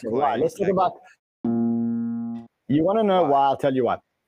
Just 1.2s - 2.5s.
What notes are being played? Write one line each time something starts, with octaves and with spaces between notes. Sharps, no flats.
A#2